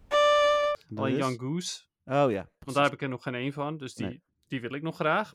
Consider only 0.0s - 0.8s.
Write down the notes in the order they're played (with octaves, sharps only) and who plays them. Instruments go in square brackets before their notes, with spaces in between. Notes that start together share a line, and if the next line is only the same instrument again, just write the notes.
[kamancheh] D5